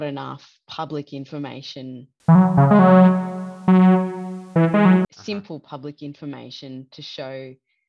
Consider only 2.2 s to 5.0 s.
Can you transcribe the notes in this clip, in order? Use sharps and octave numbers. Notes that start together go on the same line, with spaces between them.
E3
F#3
C#3
G#3
F#3
F#3
E3
G#3
F#3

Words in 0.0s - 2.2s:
enough public information,